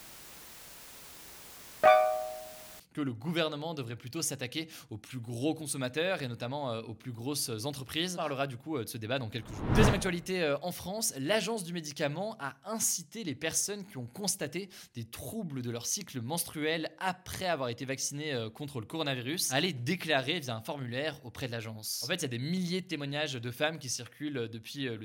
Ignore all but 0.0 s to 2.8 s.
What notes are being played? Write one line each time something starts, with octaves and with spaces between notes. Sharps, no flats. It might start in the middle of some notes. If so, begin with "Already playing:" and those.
D#5 F#5 D6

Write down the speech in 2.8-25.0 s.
que le gouvernement devrait plutôt s'attaquer aux plus gros consommateurs, et notamment euh, aux plus grosses entreprises. On parlera du coup euh, de ce débat dans quelques jours. Deuxième actualité euh, en France, l'agence du médicament a incité les personnes qui ont constaté des troubles de leur cycle menstruel après avoir été vaccinées contre le coronavirus à aller déclarer via un formulaire auprès de l'agence. En fait, il y a des milliers de témoignages de femmes qui circulent depuis le